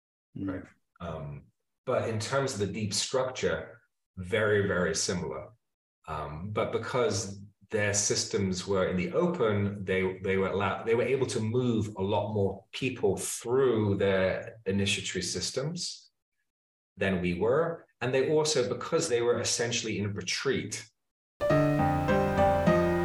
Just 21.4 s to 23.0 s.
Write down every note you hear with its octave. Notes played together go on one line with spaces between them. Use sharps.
D5
D3 D#5
F2
G3 C5
F2 D5
F3 D#5